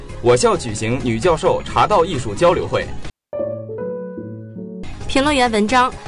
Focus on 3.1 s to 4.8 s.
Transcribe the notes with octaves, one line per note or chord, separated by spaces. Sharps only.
D5
A2 C#5
A4
F#3 A3 B4
A2
F#3 A3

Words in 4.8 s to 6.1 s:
评论员文章